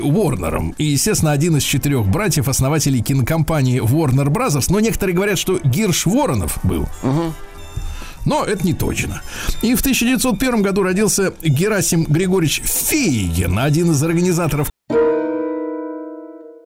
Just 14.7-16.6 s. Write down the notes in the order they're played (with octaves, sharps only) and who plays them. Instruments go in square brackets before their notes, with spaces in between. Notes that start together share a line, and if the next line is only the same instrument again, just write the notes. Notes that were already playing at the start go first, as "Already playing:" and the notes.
[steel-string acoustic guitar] D#4 E4 A#4 B4